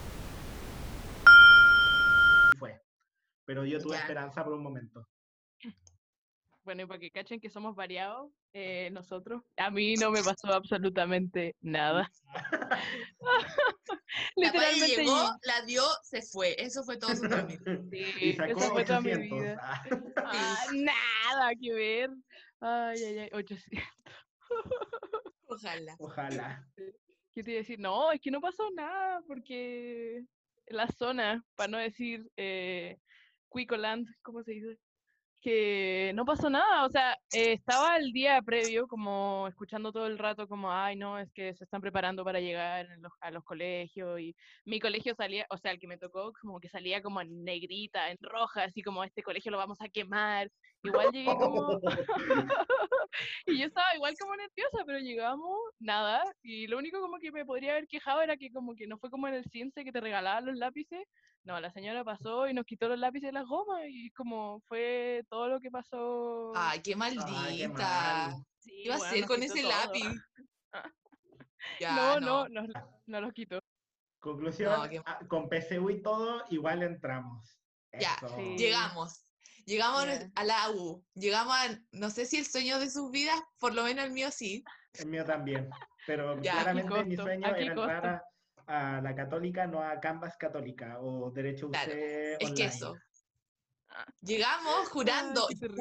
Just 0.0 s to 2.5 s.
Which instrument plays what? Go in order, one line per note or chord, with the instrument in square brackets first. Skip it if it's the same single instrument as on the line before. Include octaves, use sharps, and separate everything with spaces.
[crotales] F6